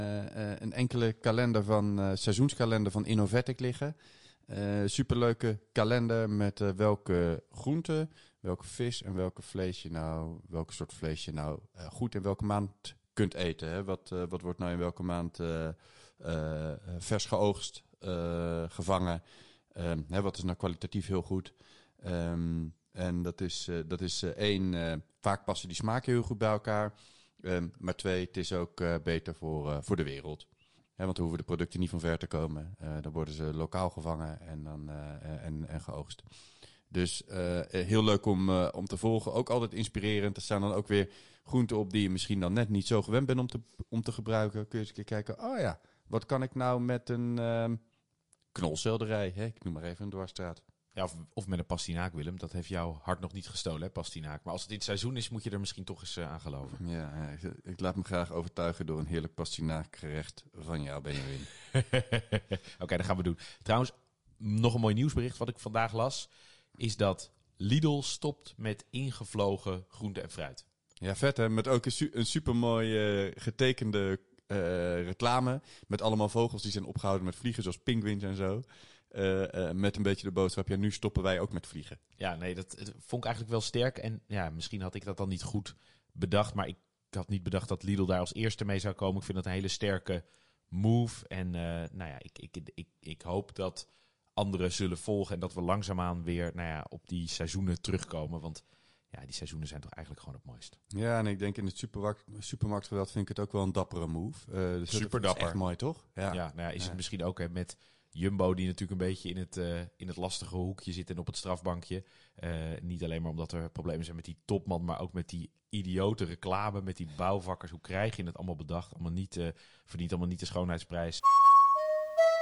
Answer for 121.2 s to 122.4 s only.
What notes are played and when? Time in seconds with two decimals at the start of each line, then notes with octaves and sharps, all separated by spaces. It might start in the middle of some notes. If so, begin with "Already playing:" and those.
121.24 C#6
121.44 C#6
121.75 D#5
122.17 E5